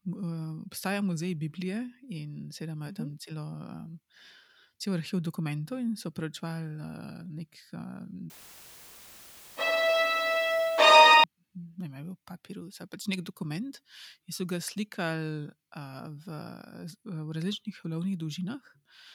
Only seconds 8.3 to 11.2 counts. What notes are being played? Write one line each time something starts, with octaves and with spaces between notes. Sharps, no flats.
E5
D#5 A#5 D#6 A#6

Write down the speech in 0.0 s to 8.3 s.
obstaja muzej Biblije in sedaj imajo tam mhm. celo. Um, Cel arhiv dokumentov in so preučevali uh, nek uh,